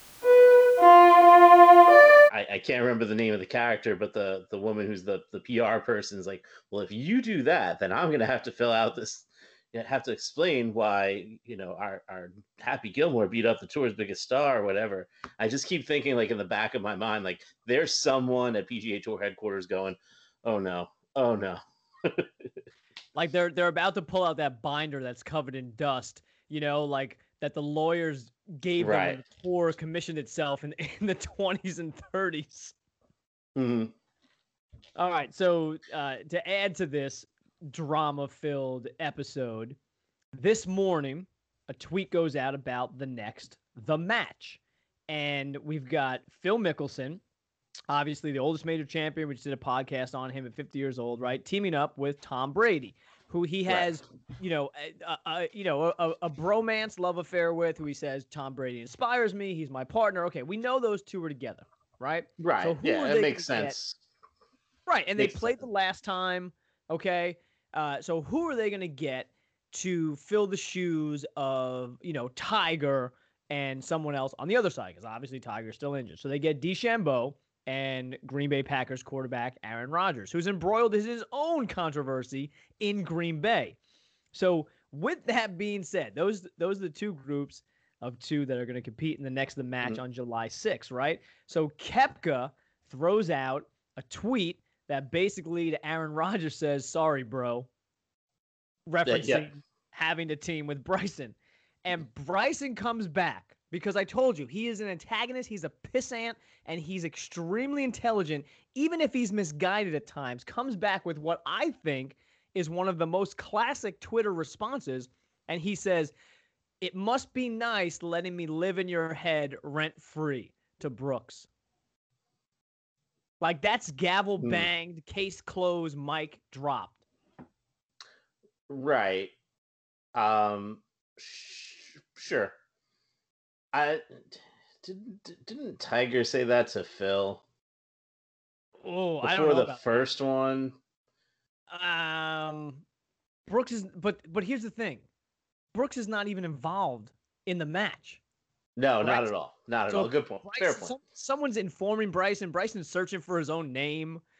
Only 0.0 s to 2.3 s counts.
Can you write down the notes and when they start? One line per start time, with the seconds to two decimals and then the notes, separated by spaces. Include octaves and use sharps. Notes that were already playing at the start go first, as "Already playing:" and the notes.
0.23 B4
0.79 F4
1.24 F4
1.91 D5